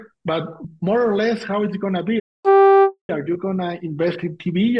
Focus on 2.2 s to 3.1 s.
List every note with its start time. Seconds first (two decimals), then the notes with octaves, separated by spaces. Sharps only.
2.46 G4